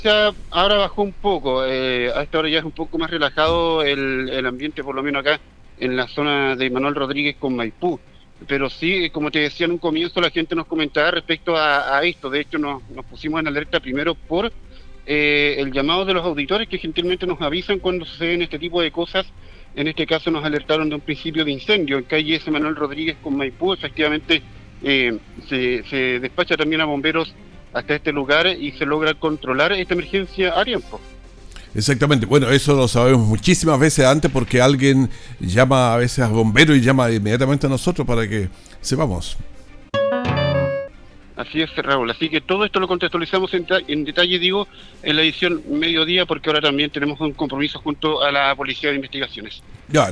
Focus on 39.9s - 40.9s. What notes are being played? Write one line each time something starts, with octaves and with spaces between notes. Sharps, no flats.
C#5
B3
F2 C#3
D5
C#5